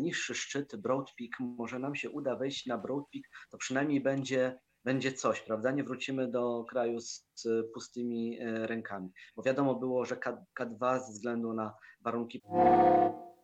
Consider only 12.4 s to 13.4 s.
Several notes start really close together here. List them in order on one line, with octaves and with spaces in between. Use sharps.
G#2 F3 B3 A#3